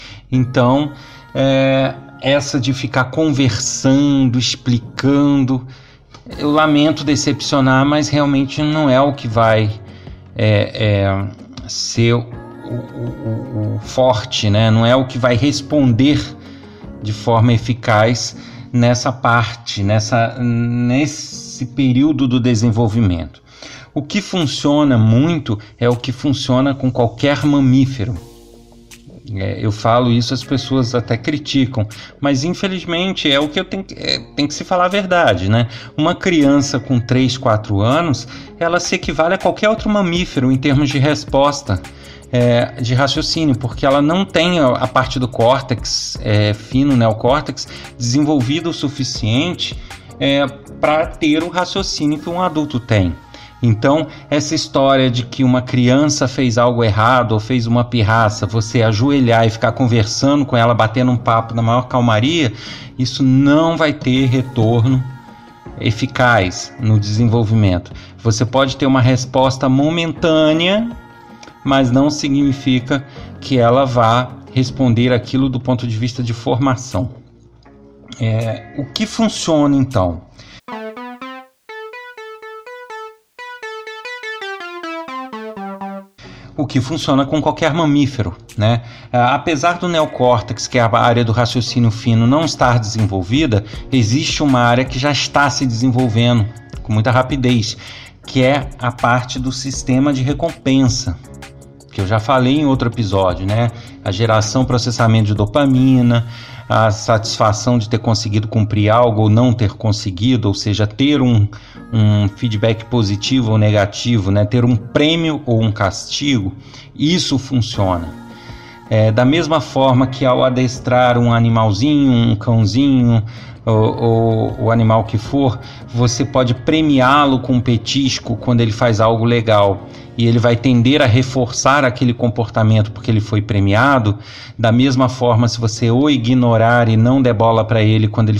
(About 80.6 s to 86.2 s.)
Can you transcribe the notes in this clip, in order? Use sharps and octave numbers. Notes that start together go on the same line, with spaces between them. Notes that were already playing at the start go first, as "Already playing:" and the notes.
B3
A3
B3
C4
A4
B4
A4
A4
B4
A4
B4
A4
A4
B4
A4
G4
F4
E4
C4
A3
G3
G3